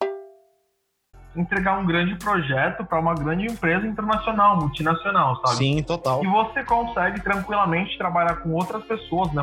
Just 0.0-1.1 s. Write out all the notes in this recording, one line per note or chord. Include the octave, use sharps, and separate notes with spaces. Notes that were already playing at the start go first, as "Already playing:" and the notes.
G4 E5 F5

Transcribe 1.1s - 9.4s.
entregar um grande projeto para uma grande empresa internacional, multinacional, sabe? Sim, total. E você consegue tranquilamente trabalhar com outras pessoas, né?